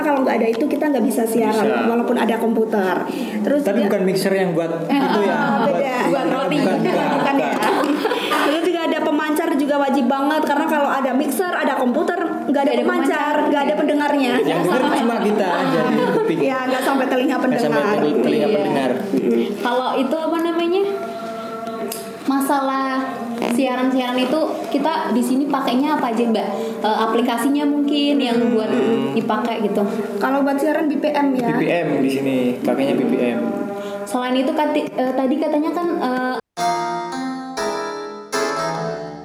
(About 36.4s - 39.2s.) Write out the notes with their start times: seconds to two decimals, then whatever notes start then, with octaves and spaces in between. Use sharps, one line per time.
36.57 F3 A#3 D#4 F5
37.12 C4
37.57 G#3 D4 E4 A#4
38.33 C#4 D4 E4 G#4 A4 C5
38.57 E3 D#4
38.75 D2